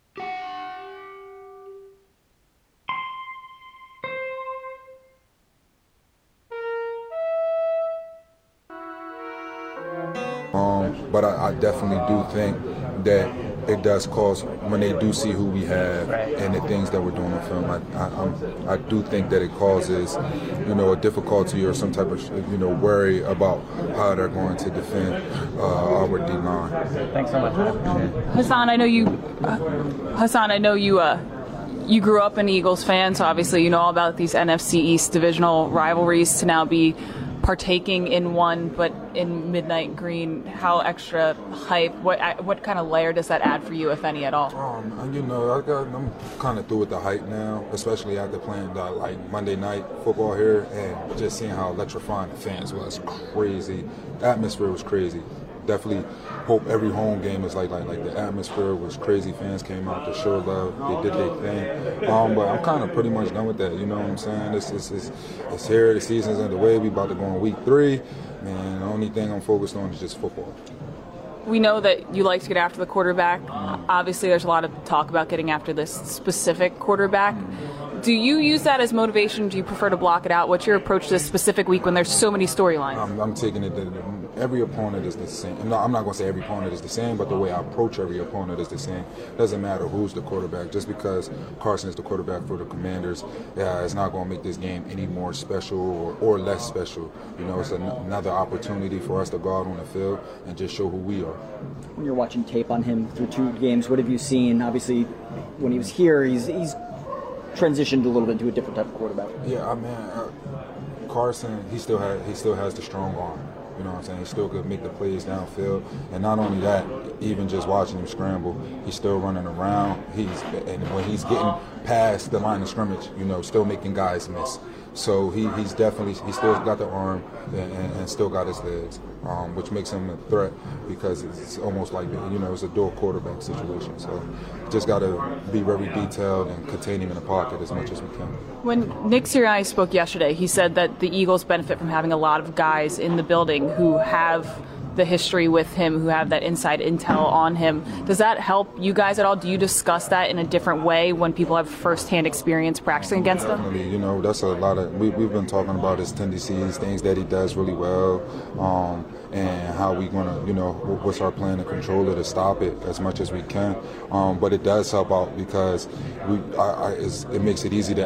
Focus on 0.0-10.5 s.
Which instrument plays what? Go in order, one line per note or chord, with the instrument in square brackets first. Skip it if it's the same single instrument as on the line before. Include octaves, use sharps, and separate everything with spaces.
[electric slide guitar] G4 F#5
[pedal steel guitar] C6
C5
[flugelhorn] A#4
E5
[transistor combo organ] E4 F#4
[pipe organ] A#4
[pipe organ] E3 F4 [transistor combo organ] C#4 [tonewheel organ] C5
[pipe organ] D3 [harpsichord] B3